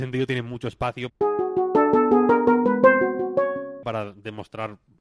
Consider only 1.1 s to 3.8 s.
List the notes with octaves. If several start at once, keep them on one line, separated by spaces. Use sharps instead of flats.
D#4 G#4
F#4
F#4
D4 A4
B3 A4
B3 G#4
D4 A#4
B3 A#4
G#3 B4
C4 C5
F#4
F#4
C#4 C#5
C#4